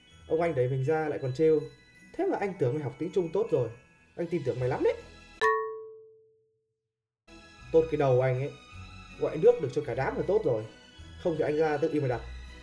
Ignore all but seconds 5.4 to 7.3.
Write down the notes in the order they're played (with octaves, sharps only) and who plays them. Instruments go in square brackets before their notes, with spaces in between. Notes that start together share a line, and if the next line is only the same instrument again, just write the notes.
[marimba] A4 B5 C#6 A#6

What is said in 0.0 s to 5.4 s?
ông anh đẩy mình ra lại còn trêu. Thế mà anh tưởng mày học tiếng trung tốt rồi, anh tin tưởng mày lắm đấy.